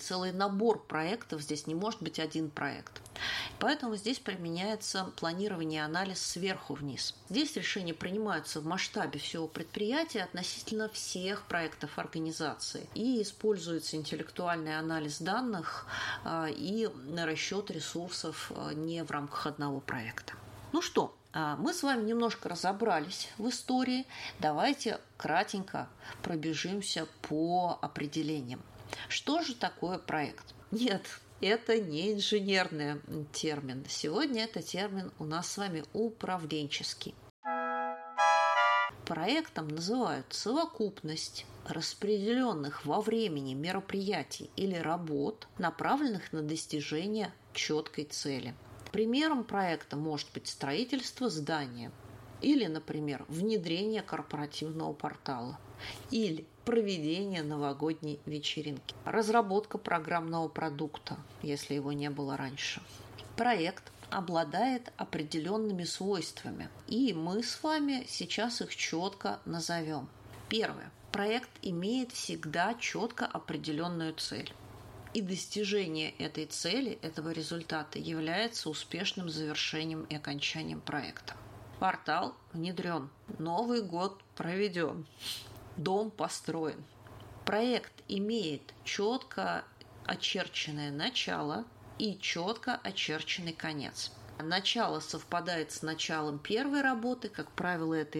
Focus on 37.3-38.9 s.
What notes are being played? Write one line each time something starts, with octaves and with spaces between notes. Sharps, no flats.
B3 E5 G#5
D5 E5 G#5 B5
D5 F5 B5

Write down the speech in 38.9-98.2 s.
Проектом называют совокупность распределенных во времени мероприятий или работ, направленных на достижение четкой цели. Примером проекта может быть строительство здания или, например, внедрение корпоративного портала или проведение новогодней вечеринки, разработка программного продукта, если его не было раньше. Проект обладает определенными свойствами, и мы с вами сейчас их четко назовем. Первое. проект имеет всегда четко определенную цель. И достижение этой цели, этого результата является успешным завершением и окончанием проекта. Портал внедрен, Новый год проведен, дом построен. Проект имеет четко очерченное начало и четко очерченный конец. Начало совпадает с началом первой работы, как правило, это